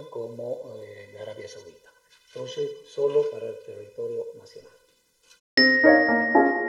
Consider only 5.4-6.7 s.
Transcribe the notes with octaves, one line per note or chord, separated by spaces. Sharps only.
C4 A#6
D#4 A#4 C#5 F5
A#3
C#4 F4 G#4